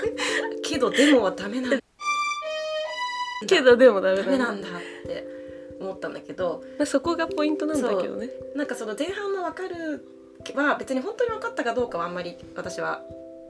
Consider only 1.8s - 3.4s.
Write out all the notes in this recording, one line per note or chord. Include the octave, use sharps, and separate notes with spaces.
D6
D#5
B5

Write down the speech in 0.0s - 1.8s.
けどでもはダメなんだ。